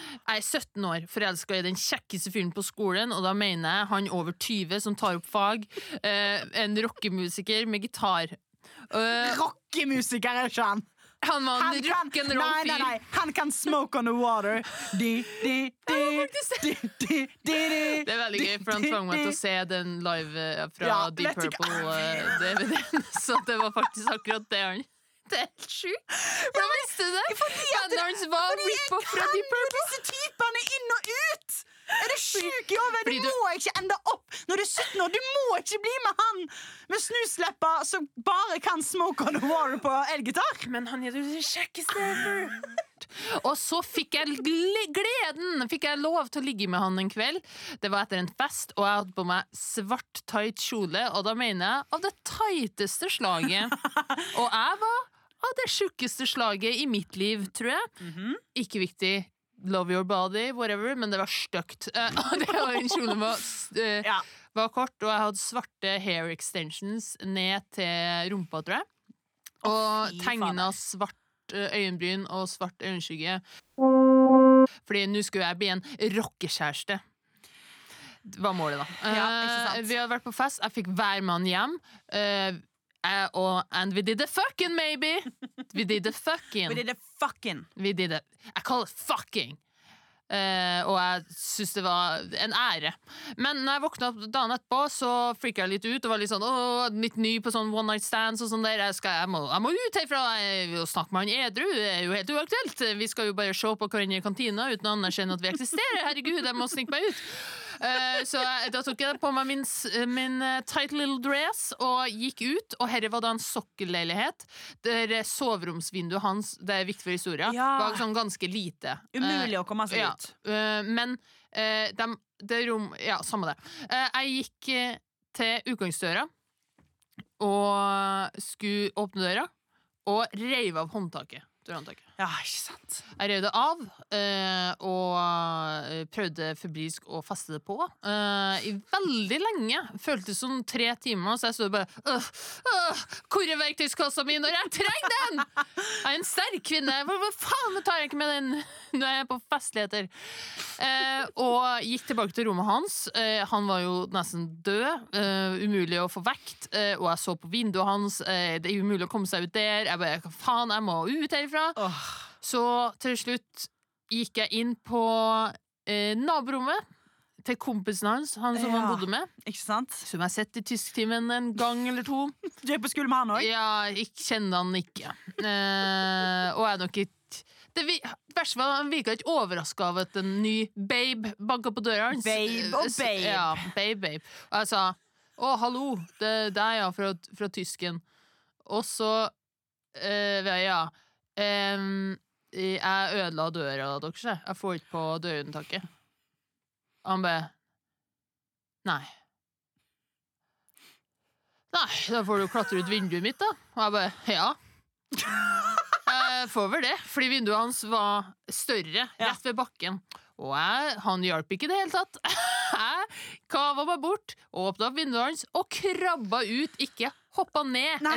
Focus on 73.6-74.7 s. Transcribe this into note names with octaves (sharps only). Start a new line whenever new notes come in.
C4
C4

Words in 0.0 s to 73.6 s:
Jeg er 17 år, forelska i den kjekkeste fyren på skolen, og da mener jeg han over 20 som tar opp fag. Eh, en rockemusiker med gitar. Uh, Rockemusiker er ikke han. Han var en kan, nei, nei, han kan smoke on the water. Di, di, di, di, di. Det er veldig gøy, for han tvang meg til å se den live eh, fra Deep? Purple-DVD-en. Så det var faktisk akkurat det han Det er helt sjukt! Hvordan visste du det? Bandet hans var jeg kan jo disse typene inn og ut! Er du sjuk i hodet? Du, du- må ikke ende opp når du er 17 år, du må ikke bli med han med snuslepper som bare kan smoke on the water på elgitar! Men han er jo det kjekkeste ever. Og så fikk jeg gleden Fikk jeg lov til å ligge med han en kveld. Det var etter en fest, og jeg hadde på meg svart tight kjole. Og da mener jeg av det tighteste slaget. Og jeg var av det tjukkeste slaget i mitt liv, tror jeg. Ikke viktig. Love your body, whatever, men det var stygt. den kjolen det var uh, var, eh, Ja. var kort, og jeg hadde svarte hair extensions ned til rumpa, tror jeg. Og tegna svart eh, øyenbryn og svart øyenskygge.